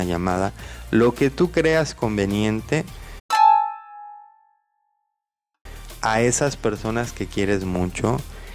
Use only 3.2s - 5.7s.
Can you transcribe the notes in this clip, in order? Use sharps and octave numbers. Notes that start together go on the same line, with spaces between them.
G#5 A5 E6